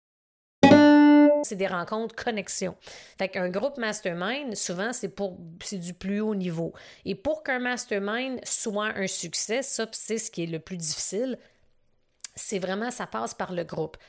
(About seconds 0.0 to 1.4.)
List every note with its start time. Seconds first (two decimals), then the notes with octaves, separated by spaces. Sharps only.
0.63 C#4
0.71 D4